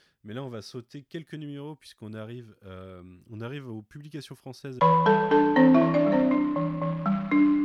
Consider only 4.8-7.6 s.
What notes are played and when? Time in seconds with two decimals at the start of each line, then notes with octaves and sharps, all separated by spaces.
4.81 E3 B4 B5
5.06 G3 A4 A5
5.31 D4 A4 A5
5.56 E3 C4 C5
5.74 E4 E5
5.82 E3
5.94 D4 D5
6.06 G3
6.12 C4 C5
6.31 D4
6.56 E3
6.81 E3
7.06 G3
7.31 D4